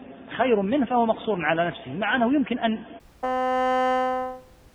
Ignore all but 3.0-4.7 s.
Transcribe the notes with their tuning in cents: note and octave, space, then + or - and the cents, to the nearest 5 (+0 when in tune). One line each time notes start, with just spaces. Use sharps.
C4 -35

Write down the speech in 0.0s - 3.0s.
خير منه فهو مقصور على نفسه. مع أنه يمكن أن